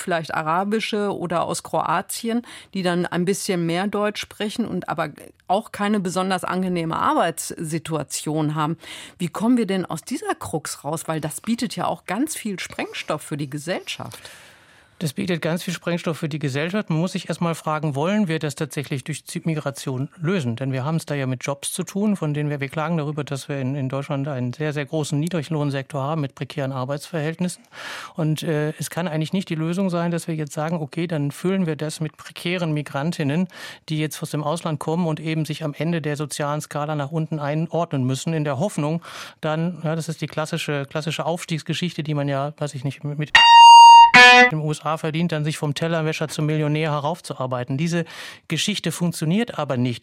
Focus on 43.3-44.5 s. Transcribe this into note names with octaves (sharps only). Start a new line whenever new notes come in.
A#5
B3